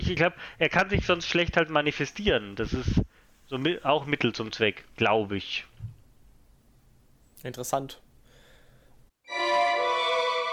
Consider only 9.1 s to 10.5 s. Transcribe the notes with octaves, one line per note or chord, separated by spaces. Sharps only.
F4 D5 B5 B6 D7
B4 E5 C#6 D6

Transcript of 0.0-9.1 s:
Ich, ich glaube, er kann sich sonst schlecht halt manifestieren. Das ist so mi auch Mittel zum Zweck, glaube ich. Interessant.